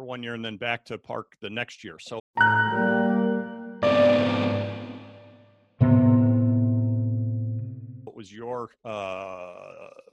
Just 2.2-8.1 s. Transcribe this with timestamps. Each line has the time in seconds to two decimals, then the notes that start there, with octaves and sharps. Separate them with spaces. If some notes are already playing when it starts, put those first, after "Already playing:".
2.37 A2 A#5 F#6
2.71 G3 A#3
3.83 G#2 B3 C4 D5
5.81 A2 C3 B3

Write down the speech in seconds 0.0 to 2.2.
one year, and then back to Park the next year. So